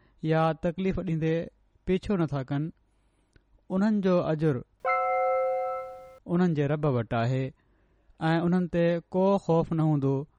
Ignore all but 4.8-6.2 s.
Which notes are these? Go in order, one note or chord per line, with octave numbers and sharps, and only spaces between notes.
C5 F#5 E6 C7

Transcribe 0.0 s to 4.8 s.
या तकलीफ़ ॾींदे पीछो नथा कनि उन्हनि जो अजुर